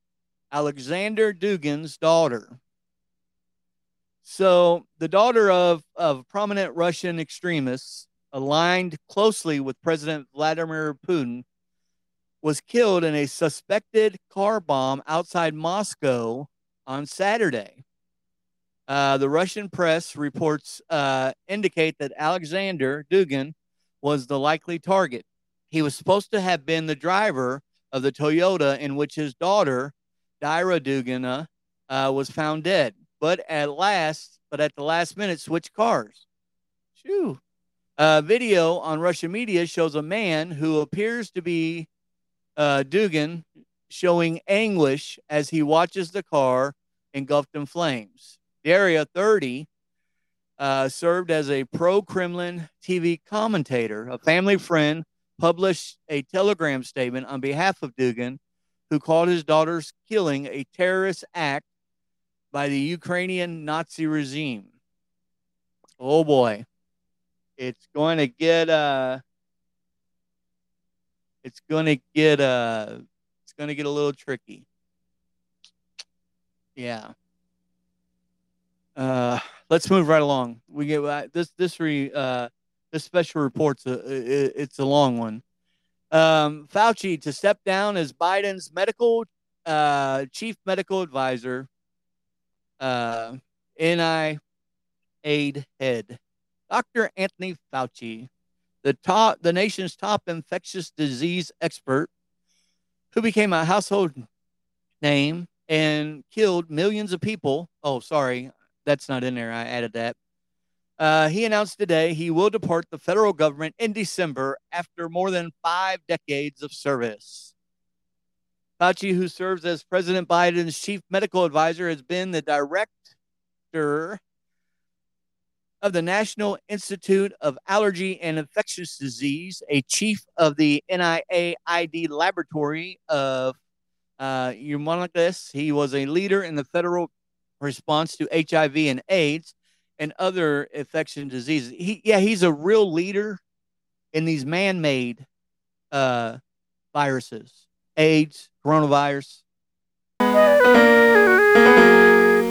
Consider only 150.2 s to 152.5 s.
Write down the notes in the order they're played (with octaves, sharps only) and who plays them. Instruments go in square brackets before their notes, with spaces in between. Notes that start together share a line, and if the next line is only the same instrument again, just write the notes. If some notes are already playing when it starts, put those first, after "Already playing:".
Already playing: [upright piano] G#3 B3
[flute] D#5
D5
[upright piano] B3 [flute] B4
[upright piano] A#3 D4 [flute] A#4
[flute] G#4
F#4
G#4
[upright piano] A#3
B3
F#3 A#3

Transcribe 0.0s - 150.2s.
Alexander Dugin's daughter? So, the daughter of, of prominent Russian extremists aligned closely with President Vladimir Putin was killed in a suspected car bomb outside Moscow on Saturday. Uh, the Russian press reports uh, indicate that Alexander Dugin was the likely target. He was supposed to have been the driver of the Toyota in which his daughter, Daria Dugina, uh, was found dead but at last, but at the last minute, switch cars. Shoo. A video on Russian media shows a man who appears to be uh, Dugin showing anguish as he watches the car engulfed in flames. Daria 30 uh, served as a pro Kremlin TV commentator. A family friend published a telegram statement on behalf of Dugin, who called his daughter's killing a terrorist act by the Ukrainian Nazi regime. Oh boy. It's going to get uh it's going to get uh it's going to get a little tricky. Yeah. Uh let's move right along. We get uh, this this re uh this special report's a, it's a long one. Um, Fauci to step down as Biden's medical uh, chief medical advisor uh, NI aid head, Dr. Anthony Fauci, the top, the nation's top infectious disease expert, who became a household name and killed millions of people. Oh, sorry, that's not in there. I added that. Uh, he announced today he will depart the federal government in December after more than five decades of service. Fauci, who serves as President Biden's chief medical advisor, has been the director of the National Institute of Allergy and Infectious Disease, a chief of the NIAID laboratory of uh, Humongous. He was a leader in the federal response to HIV and AIDS and other infection diseases. He, yeah, he's a real leader in these man-made uh, viruses. AIDS, coronavirus.